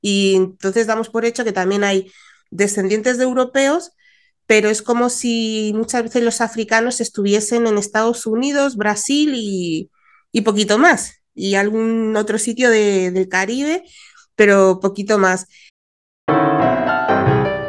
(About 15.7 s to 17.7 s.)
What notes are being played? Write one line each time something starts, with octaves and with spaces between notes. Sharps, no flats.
D3 D#3 C#4 D#4 E4 A4
B1 C4 E5 F#5
E5 F#5 A5 F6
A1 G2 C4 A4 D#5 G5
C2 G#4 G5
D5